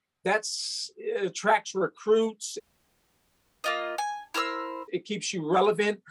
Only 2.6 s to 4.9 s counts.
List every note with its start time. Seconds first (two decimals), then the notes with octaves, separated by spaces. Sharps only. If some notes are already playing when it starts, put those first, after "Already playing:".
3.64 A#3 F4 D#5
3.98 G#5
4.34 E4 A#4 C5 E6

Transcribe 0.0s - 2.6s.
that's attracts recruits.